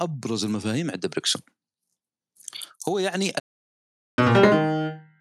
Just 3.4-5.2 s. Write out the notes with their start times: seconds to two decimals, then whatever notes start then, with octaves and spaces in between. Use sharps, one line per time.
4.18 B2
4.26 A#2
4.35 G3
4.43 G#3
4.52 D#3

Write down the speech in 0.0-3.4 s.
أبرز المفاهيم عند بريكسون. هو يعني